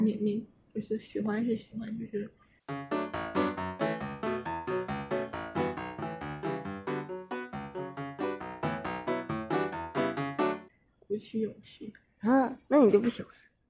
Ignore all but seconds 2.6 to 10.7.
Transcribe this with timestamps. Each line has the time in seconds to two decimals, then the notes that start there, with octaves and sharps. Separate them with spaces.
2.69 C#3
2.91 F#3 A3 D4
3.14 A1
3.35 G2 F#3 B3 D4
3.57 F#2
3.79 E3 A3 C#4
4.01 C#2
4.23 B2 A3
4.45 E2
4.67 B2 F#3
4.88 C#2
5.11 B2 A3 C#4
5.33 A1
5.55 G2 E3 B3 F#4
5.77 B1
5.98 A2 E3
6.21 D2
6.43 C#3 E3 G3
6.65 G2
6.87 D3 G3 B3 F#4
7.09 F#3
7.31 B3 F#4 B4
7.53 C#2
7.75 C#3 F#3
7.97 C#3
8.19 G3 D4 F#4 B4
8.40 B1
8.63 A2 E3 B3 E4
8.85 B1
9.07 B2 F#3 B3 E4
9.29 A2
9.50 E3 G3 D4 F#4
9.72 E2
9.95 C#3 G3 B3 E4
10.17 C#3
10.39 F#3 A3 D4 F#4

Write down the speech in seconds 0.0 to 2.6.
你你就是喜欢是喜欢，就是